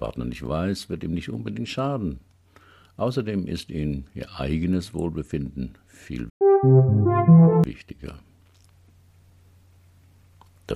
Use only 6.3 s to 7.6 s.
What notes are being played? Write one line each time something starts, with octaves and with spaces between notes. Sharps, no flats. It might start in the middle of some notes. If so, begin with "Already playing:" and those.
G4
C3
G#2
F4
E3
A4